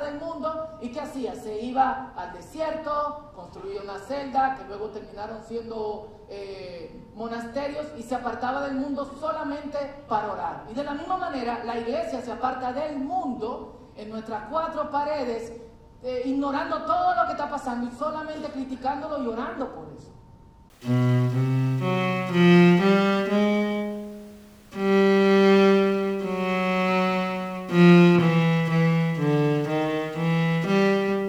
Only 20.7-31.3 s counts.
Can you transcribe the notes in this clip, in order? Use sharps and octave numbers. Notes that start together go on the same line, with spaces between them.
B2
C3
F#3
F3
G3
G#3
G3
F#3
F3
E3
E3
D3
D#3
E3
G3